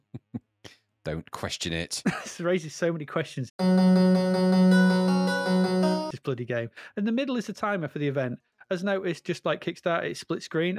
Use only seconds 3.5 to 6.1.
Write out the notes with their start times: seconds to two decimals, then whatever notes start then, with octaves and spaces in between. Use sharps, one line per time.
3.59 F#3
3.78 F#3
3.96 F#3
4.15 F#3
4.34 F#3
4.52 F#3
4.72 B4
4.90 F#3
5.08 C#4
5.27 B4
5.46 F#3
5.64 F#3
5.83 D#4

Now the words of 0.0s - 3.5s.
Don't question it. this raises so many questions.